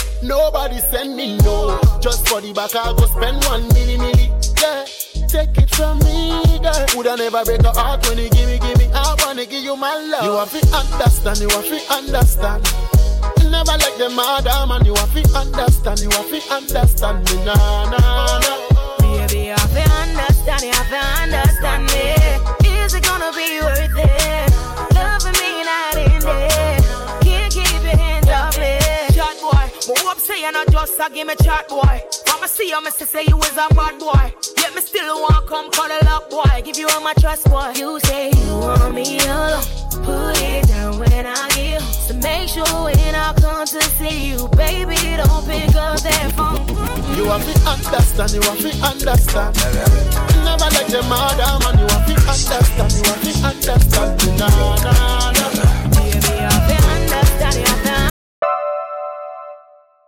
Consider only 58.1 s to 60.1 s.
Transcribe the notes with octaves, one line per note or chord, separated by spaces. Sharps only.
D5 E5 F#5 C6 D#6 E6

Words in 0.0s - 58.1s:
Nobody send me no. Just for the back, I go spend one milli milli. Yeah, take it from me, girl. Woulda never break a heart when you give me, give me. I wanna give you my love. You have to understand, you have to understand. Never like them other man, you have to understand, you have to understand me, nah, nah, nah. Baby, you have to understand, you have to understand me. Is it gonna be worth it? But hope say you're not just a give me chat boy. I'ma see you, Mr. say you is a bad boy. Yet me still want come cuddle up boy. Give you all my trust boy. You say you want me alone. Put it down when I give. So make sure when I come to see you, baby, don't pick up that phone. You have to understand, you have to understand. Never like them other man, you have to understand, you have to understand. Baby, you have to understand, you have to